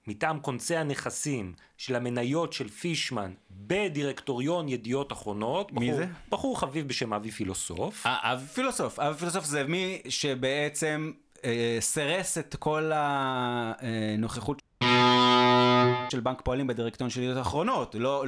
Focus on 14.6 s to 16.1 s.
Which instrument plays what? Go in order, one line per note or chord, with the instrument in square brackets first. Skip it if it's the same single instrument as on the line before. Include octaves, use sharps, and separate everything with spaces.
[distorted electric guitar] B2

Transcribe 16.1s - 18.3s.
של בנק פועלים בדירקטוריון של ידיעות אחרונות, לא,